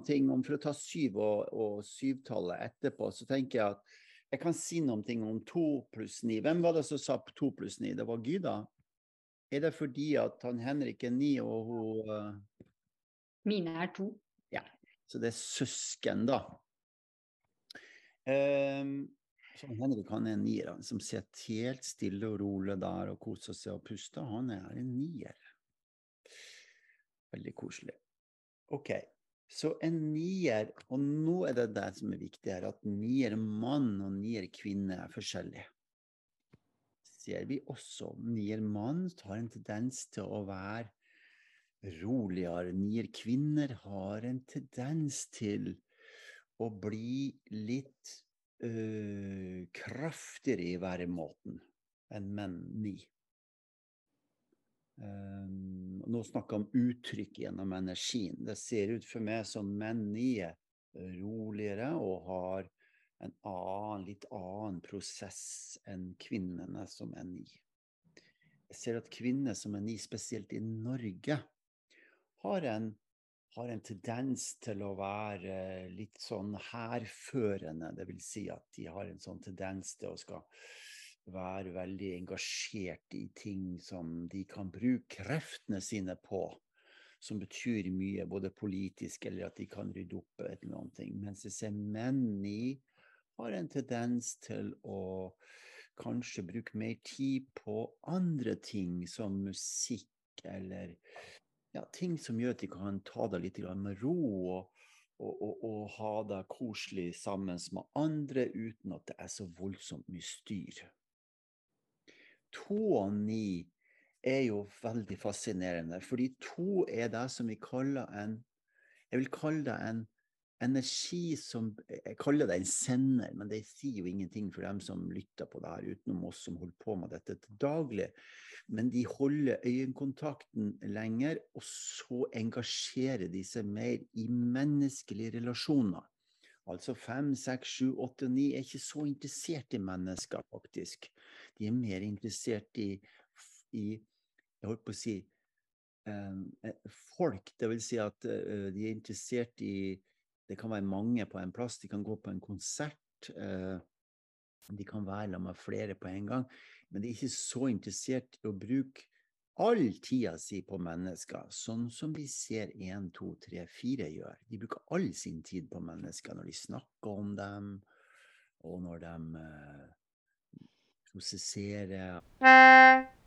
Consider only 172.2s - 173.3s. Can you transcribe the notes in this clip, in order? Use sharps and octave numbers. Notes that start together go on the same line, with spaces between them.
C4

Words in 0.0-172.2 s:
ting om, for å ta syv og, og syvtallet etterpå, så tenker jeg at jeg kan si noen ting om to pluss ni. Hvem var det som sa to pluss ni? Det var Gyda? Er det fordi at han Henrik er ni, og hun uh... Mine er to. Ja. Så det er søsken, da. Um, Henrik han er en nier, han som sitter helt stille og rolig der og koser seg og puster. Han er en nier. Veldig koselig. OK. Så en nier, og nå er det det som er viktig her, at nier mann og nier kvinne er forskjellige. Ser vi også. Nier mann har en tendens til å være roligere. Nier kvinner har en tendens til å bli litt uh, kraftigere i væremåten enn menn ni. Um, nå snakker jeg om uttrykk gjennom energien. Det ser ut for meg som menn ni er roligere og har en annen, litt annen prosess enn kvinnene som er ni. Jeg ser at kvinner som er ni, spesielt i Norge, har en har en tendens til å være litt sånn hærførende. Dvs. Si at de har en sånn tendens til å skal være veldig engasjert i ting som de kan bruke kreftene sine på. Som betyr mye, både politisk eller at de kan rydde opp et eller annet. Mens disse menn i har en tendens til å kanskje bruke mer tid på andre ting, som musikk eller ja, ting som gjør at de kan ta det litt med ro og, og, og, og, ha det koselig sammen med andre uten at det er så voldsomt mye styr. To og ni er jo veldig fascinerende, fordi to er det som vi kaller en Jeg vil kalle det en energi som Jeg kaller det en sender, men det sier jo ingenting for dem som lytter på det her, utenom oss som holder på med dette til daglig. Men de holder øyekontakten lenger, og så engasjerer de seg mer i menneskelige relasjoner. Altså fem, seks, sju, åtte og ni er ikke så interessert i mennesker, faktisk. De er mer interessert i, i jeg holdt på å si eh, folk. Det vil si at eh, de er interessert i det kan være mange på en plass. De kan gå på en konsert. Eh, de kan være sammen med flere på en gang. Men de er ikke så interessert i å bruke all tida si på mennesker, sånn som vi ser én, to, tre, fire gjør. De bruker all sin tid på mennesker når de snakker om dem, og når de eh, prosesserer